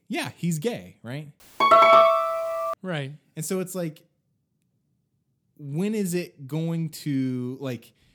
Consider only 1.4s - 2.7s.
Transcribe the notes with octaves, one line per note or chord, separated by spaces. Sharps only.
C#6
E5
C#6
D6